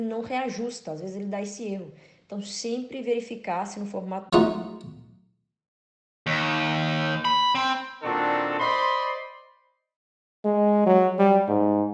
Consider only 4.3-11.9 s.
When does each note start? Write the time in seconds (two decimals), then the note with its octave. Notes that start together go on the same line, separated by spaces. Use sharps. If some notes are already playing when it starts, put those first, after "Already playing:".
4.33 F3 G#3 A3 D#4 F4 F#4
6.27 D#2
7.25 B5
7.55 C4
8.03 A#2 D#3 C4 D4 F#4 A4
8.59 C5 D5 D#5 B5 C6
10.44 G#3
10.86 F#3
11.18 G3
11.48 G#2